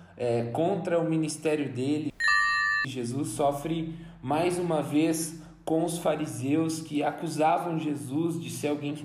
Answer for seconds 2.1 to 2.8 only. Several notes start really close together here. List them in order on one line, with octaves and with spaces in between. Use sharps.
A#6 A6 D6